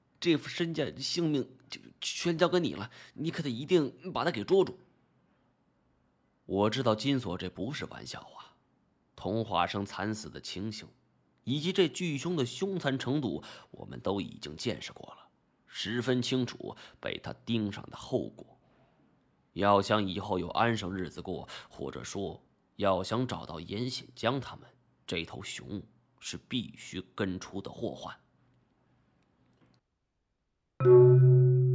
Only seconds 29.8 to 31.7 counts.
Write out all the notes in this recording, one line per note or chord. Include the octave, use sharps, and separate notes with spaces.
C3 F#4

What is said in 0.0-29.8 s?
这副身家性命就全交给你了，你可得一定把他给捉住。”我知道金锁这不是玩笑话，童话生惨死的情形，以及这巨凶的凶残程度，我们都已经见识过了，十分清楚被他盯上的后果。要想以后有安生日子过，或者说要想找到严显江他们，这头熊是必须根除的祸患。